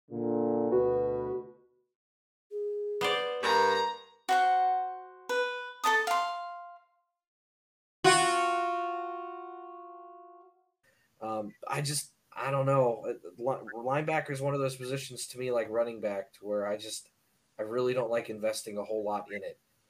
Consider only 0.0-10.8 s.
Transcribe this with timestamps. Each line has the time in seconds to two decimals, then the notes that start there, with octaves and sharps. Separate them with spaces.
0.11 A#2 D3
0.72 D2 B2 F#4 B4
2.51 G#4
3.01 B3 C5 D5
3.43 G2 A#4 A#5
4.29 F#4 C5 F#5
5.29 B4
5.84 A4 C5 A5 D#6
6.07 F5 C6
8.04 F4 F#4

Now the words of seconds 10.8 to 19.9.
Um, I just, I don't know. Linebacker is one of those positions to me, like running back, to where I just, I really don't like investing a whole lot in it.